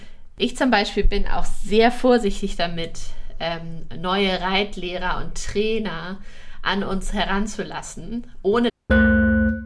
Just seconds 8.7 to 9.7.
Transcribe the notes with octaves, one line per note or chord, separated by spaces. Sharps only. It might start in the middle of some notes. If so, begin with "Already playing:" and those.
C2 F2 A3 C5 F#6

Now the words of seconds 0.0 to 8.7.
ich zum Beispiel bin auch sehr vorsichtig damit, ähm, neue Reitlehrer und Trainer an uns heranzulassen, ohne